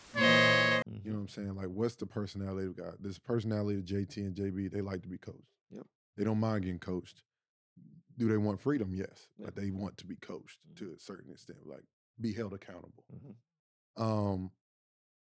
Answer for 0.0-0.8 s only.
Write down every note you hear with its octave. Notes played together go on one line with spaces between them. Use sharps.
A#2 E3 C5 C#5 D#5